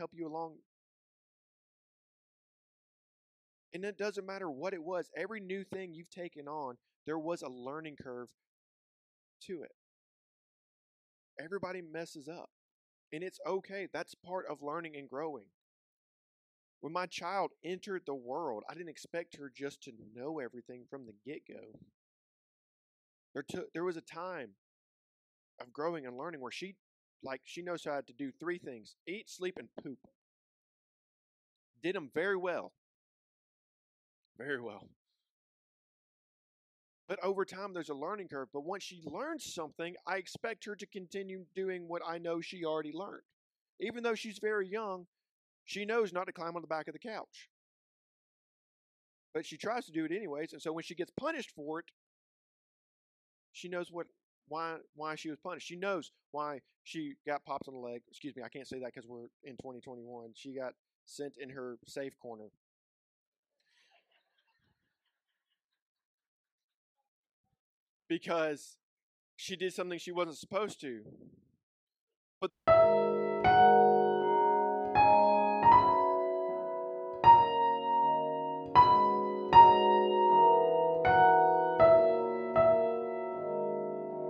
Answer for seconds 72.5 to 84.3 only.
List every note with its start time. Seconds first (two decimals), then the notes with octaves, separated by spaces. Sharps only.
72.68 G#2 D#3 F#3 E5
73.44 G#2 D#3 F#3 F#5
74.20 C#3 G#3 D#4 G#4
74.95 C#3 G#3 D#4 G#4 G#5
75.63 A#5
75.72 F#3 B3 E4 B5
76.47 F#3 B3 E4
77.24 D#3 A#3 C#4 A#5
78.00 D#3 A#3 C#4
78.75 G#2 F#3 B3 B5
79.52 G#2 F#3 B3 A#5
80.28 E3 B3 F#4 A#4
81.04 E3 B3 F#4 A#4 F#5
81.80 A#2 F#3 A#3 E4 E5
82.56 A#2 F#3 A#3 E4 E5
83.32 G#2 D#3 F#3 C#4
84.10 D#3 F#3 C#4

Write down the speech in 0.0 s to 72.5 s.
help you along. And it doesn't matter what it was, every new thing you've taken on, there was a learning curve to it. Everybody messes up. And it's okay. That's part of learning and growing. When my child entered the world, I didn't expect her just to know everything from the get go. There, there was a time of growing and learning where she like she knows how to do three things eat sleep and poop did them very well very well but over time there's a learning curve but once she learns something i expect her to continue doing what i know she already learned even though she's very young she knows not to climb on the back of the couch. But she tries to do it anyways, and so when she gets punished for it, she knows what why why she was punished. She knows why she got popped on the leg. Excuse me, I can't say that because we're in 2021. She got sent in her safe corner. Because she did something she wasn't supposed to. But